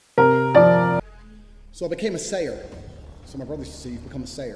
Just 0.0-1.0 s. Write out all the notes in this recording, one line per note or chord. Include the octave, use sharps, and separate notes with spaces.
C3 A#4
F3 D5